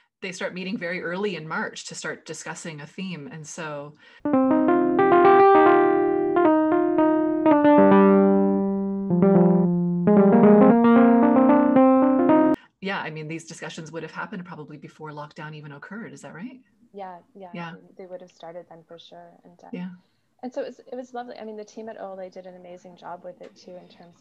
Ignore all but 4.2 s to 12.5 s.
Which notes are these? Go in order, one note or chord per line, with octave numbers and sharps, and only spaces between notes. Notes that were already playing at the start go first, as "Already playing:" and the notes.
D4
C4
D#4
F4
G4
F4
G4
G4
D#4
F4
F4
D#4
F4
D#4
D#4
D4
D4
G3
G3
F3
G3
F3
G#3
G3
A#3
G#3
C4
A#3
A#3
C4
D4
C4
D4
C4
D4
F4
D#4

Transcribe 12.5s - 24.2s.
yeah, I mean, these discussions would have happened probably before lockdown even occurred. Is that right? Yeah, yeah, yeah. They would have started then for sure. And uh, yeah. And so it was, it was lovely. I mean, the team at OLA did an amazing job with it too, in terms